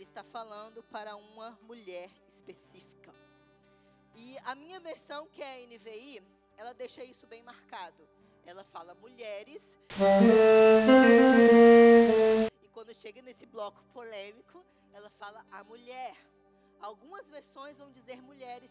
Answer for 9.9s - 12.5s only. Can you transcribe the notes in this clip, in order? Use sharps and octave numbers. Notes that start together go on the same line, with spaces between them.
G3
A#3
A3
C4
A#3
C4
A#3
A#3
A3